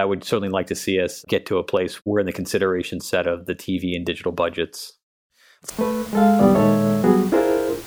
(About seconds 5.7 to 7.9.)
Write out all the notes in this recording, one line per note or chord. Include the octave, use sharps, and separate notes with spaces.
A3 B4
G#3 A4 F5
C2 F#2 D#3 G3 B3 D5
A#2 D#3 G#3 A4 C#5 E5
F#3 G3 B3 F#4 G#4
D4 E4 F4 G#4 A#4 C5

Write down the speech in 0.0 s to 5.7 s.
would certainly like to see us get to a place where in the consideration set of the TV and digital budgets. It